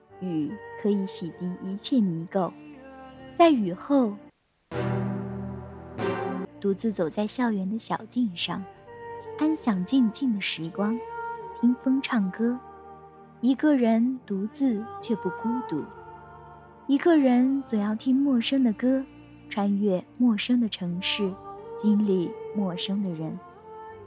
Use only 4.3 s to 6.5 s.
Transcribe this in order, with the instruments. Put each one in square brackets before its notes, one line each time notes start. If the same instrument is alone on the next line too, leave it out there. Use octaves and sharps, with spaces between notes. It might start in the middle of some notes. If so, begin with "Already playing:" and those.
[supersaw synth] E2 B2 G3
A2 F#3 C4 G4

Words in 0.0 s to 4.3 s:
雨可以洗涤一切泥垢，在雨后